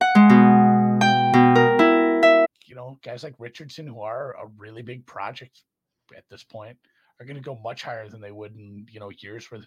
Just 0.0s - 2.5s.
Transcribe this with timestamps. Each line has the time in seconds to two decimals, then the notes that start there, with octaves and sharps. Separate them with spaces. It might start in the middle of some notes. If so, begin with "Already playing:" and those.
0.01 F#5
0.15 G#3
0.29 B2
1.01 G5
1.34 B2
1.55 A#4
1.79 E4
2.23 E5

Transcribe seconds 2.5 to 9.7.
you know guys like Richardson who are a really big project at this point are going to go much higher than they would in you know years where the